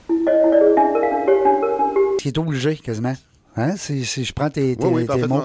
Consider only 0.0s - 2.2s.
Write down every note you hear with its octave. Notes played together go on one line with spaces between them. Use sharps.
E4
C#5 D#5
E4
D5
G#4
D4 E5
A#4
F5
D4
G4 C#5
D4
A#4
D4
G4